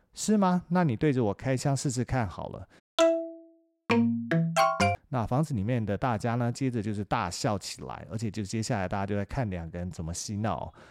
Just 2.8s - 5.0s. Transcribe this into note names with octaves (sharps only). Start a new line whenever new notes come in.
E4 E5
A2 A#3
E3
E5 G5 C6 C#6 F6
G2 C5 F5 D7